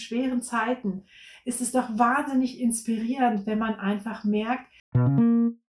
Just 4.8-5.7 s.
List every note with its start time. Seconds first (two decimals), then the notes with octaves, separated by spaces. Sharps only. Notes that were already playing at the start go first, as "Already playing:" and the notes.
4.95 B2
5.06 C#3
5.18 A#3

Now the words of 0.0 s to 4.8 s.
schweren Zeiten ist es doch wahnsinnig inspirierend, wenn man einfach merkt,